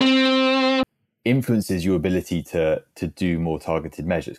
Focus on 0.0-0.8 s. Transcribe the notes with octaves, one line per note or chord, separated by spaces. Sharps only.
C4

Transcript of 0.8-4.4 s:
influences your ability to to do more targeted measures.